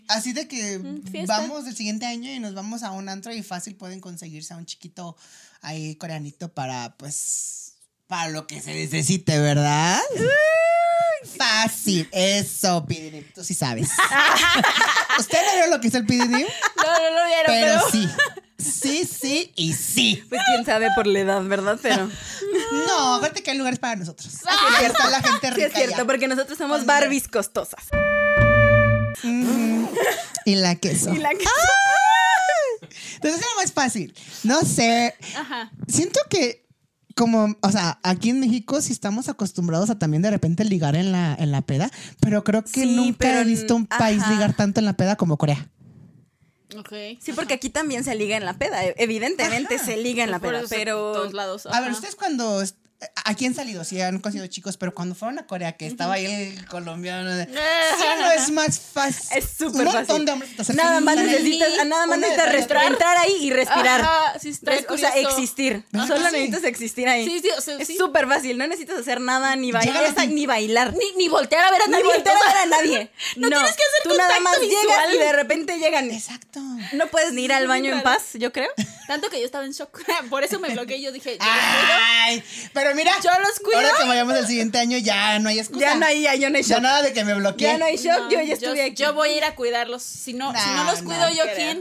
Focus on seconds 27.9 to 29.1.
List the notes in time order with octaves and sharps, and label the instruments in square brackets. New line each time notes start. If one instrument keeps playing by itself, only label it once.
[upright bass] G#3 A3 [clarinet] D5
[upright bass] A#1 A2